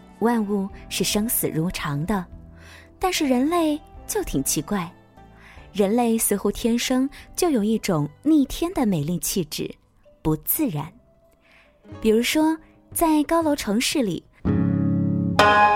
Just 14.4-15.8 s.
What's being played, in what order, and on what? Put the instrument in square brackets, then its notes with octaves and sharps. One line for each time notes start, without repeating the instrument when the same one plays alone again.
[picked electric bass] F2 G#2 C#3
[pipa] G#3 [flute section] G#5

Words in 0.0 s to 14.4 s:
万物是生死如常的，但是人类就挺奇怪，人类似乎天生就有一种逆天的美丽气质，不自然。比如说。在高楼城市里，